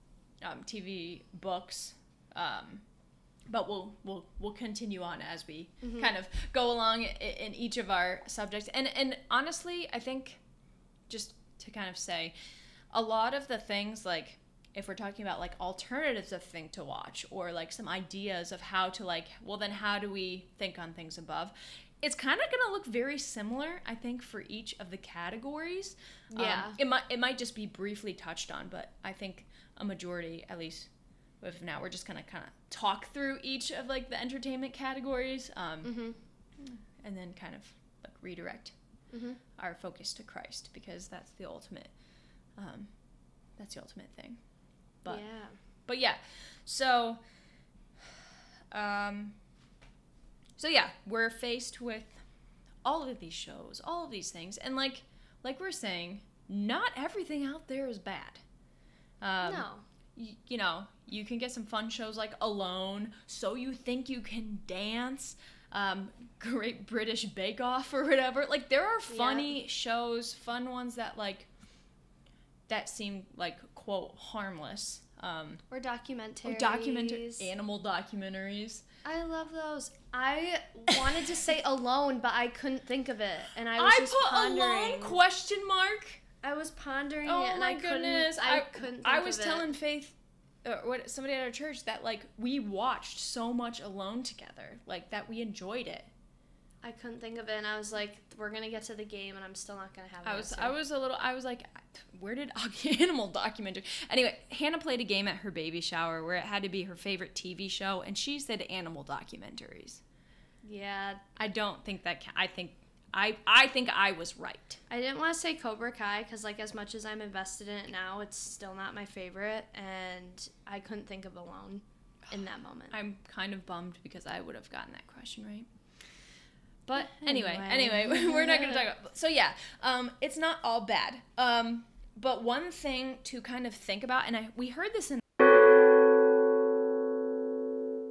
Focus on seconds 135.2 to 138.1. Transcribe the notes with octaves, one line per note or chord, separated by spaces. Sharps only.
C4 F#4 A4 B4 C#5